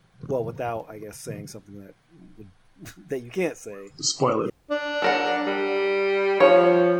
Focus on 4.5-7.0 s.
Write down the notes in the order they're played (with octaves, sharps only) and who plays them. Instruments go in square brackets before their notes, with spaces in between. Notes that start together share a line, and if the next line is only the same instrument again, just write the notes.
[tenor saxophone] D4
[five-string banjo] A4 A#4 F#5
[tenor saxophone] G3
[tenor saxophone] F3 [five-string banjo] C#5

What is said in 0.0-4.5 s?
well, without I guess saying something that would, that you can't say Spoil it.